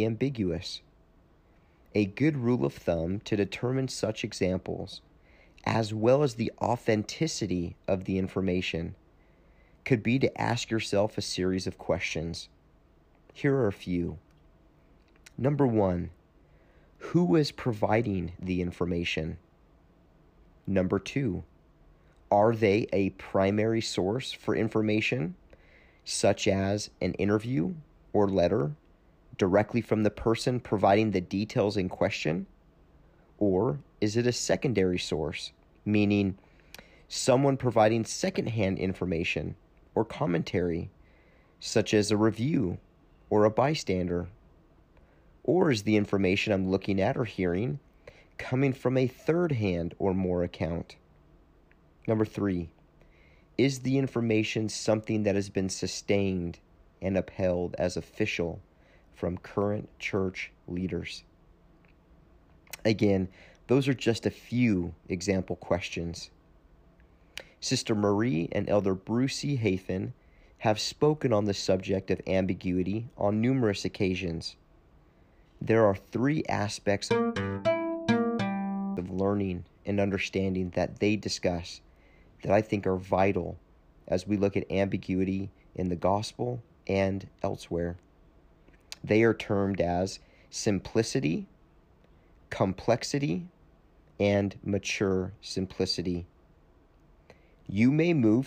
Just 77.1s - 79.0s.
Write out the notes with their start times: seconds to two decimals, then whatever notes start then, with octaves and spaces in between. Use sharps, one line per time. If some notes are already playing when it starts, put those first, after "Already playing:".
77.11 A#3
77.36 G2
77.65 E4
78.08 A#3
78.39 G3